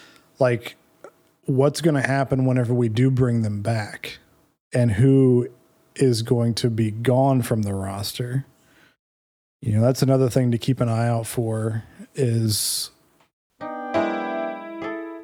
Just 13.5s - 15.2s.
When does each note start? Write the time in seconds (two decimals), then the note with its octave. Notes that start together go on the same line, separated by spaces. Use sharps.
13.61 B3 D4 D#4 G5
13.94 F#3 G#3 E4 A#4
14.82 G#4 A4